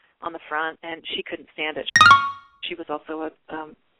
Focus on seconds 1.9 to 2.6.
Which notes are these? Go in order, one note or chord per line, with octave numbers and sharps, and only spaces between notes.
C#6 D#6 F6 A#6